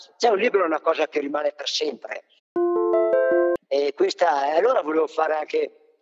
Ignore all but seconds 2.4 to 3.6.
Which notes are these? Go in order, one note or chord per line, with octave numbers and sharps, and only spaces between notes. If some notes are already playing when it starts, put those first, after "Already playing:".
F4
A4
E5
C5
F4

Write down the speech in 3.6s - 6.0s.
E questa, allora volevo fare anche